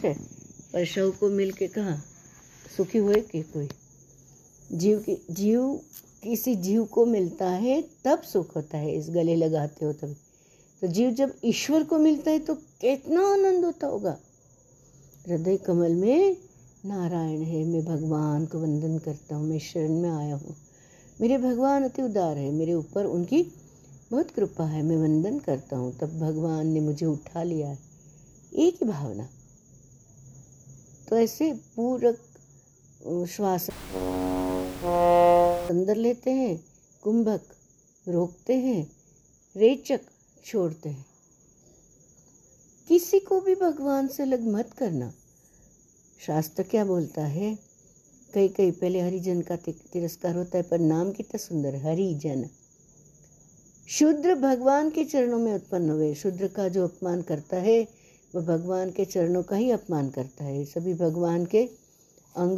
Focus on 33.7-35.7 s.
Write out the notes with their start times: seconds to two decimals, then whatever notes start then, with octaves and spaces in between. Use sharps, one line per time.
33.91 F#2
34.84 F3